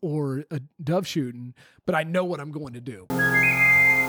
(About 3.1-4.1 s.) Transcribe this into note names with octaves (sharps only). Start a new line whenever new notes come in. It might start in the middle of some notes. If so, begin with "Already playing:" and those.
Already playing: C2 C3 F3 C4 G#4
G#6
C7
D#7
C7